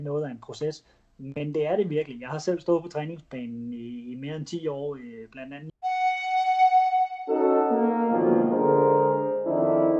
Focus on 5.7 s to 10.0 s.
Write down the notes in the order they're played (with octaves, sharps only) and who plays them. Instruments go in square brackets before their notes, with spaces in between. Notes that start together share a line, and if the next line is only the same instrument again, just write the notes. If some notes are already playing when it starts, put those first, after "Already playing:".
[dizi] F#5
[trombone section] C#4 D#4 F#4 A4
A#3
G#2 B2 D3 D#3 F3 F#3
D3 G#3 G#4 A#4 C5
F2 D#3 C4 D4 E4